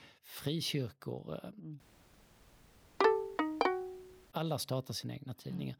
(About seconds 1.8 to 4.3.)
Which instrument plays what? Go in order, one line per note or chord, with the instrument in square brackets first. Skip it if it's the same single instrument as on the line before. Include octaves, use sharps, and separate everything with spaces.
[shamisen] G4 A4
D#4
F#4 G5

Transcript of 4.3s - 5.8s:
alla startar sina egna tidningar.